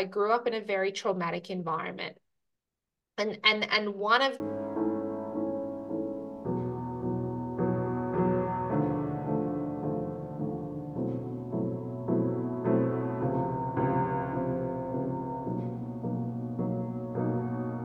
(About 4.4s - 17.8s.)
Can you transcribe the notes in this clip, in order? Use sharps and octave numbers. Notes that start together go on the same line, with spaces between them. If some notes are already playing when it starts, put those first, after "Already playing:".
Already playing: G#2 E3 A3 C#4 E4
G#2 E3 A3 C#4 E4
G#2 E3 A3 C#4 E4
G#2 E3 A3 C#4 E4
E2 B2 F#3
E2 B2 F#3
E2 B2 F#3
E2 B2 F#3
D#2 D3 F3 A3
D#2 D3 F3 A3
D#2 D3 F3 A3
D#2 D3 F3 A3
B2 F#3 A3 C4 E4
B2 F#3 A3 C4 E4
B2 F#3 A3 C4 E4
B2 F#3 A3 C4 E4
C#2 C3 F3
C#2 C3 F3
C#2 C3 F3
C#2 C3 F3
B2 F#3 A#3 D#4
B2 F#3 A#3 D#4
B2 F#3 A#3 D#4
B2 F#3 A#3 D#4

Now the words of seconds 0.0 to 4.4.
grew up in a very traumatic environment and and and one of